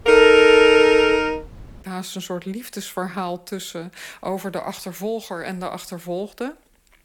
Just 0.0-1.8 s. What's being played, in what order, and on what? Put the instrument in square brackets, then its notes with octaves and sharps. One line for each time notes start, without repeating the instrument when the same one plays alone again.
[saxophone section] D#4 A#4 [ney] A4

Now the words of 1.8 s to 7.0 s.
haast een soort liefdesverhaal tussen over de achtervolger en de achtervolgde.